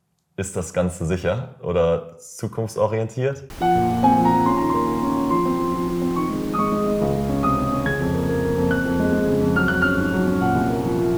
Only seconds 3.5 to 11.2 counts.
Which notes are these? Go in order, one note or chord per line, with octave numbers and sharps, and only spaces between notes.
F3 F#5
A#2
A#2
C4 G#5
F3
A#5
F3
C#4 C6
D#3 A#5
A#3 C6
A#3
C#4
C#4
F3 C6
C4
F3
F3
F3
C4
D#3 C#6
G#3
D#3
D#6
G#3 C#6
G#3
G#3
C#2
C#2
C#4
C3 D#6
C#4
C#4
C#3 G#6
F2
A#3
A#3
A#3
F2
F2 F#6
F2
G#3
G#3
C#3
F2
F#3 F6
F#3 F#6
C#4 F6
G#2
F#3
C#4
A#2 F#5
C2
A#3
F3
F3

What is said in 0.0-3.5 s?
Ist das Ganze sicher oder zukunftsorientiert?